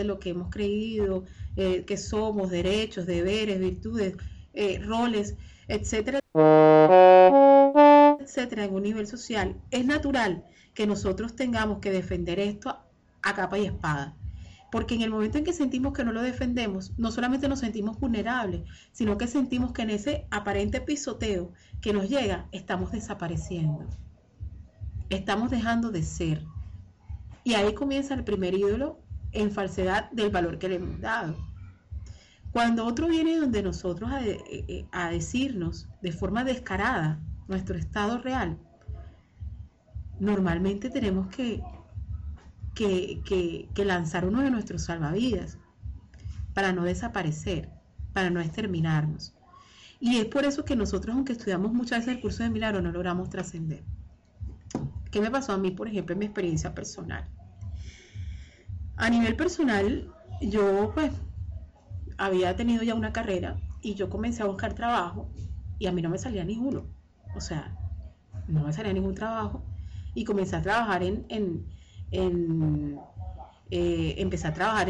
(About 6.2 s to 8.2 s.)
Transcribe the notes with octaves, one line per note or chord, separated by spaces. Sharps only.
D#3
F#3
C#4
D4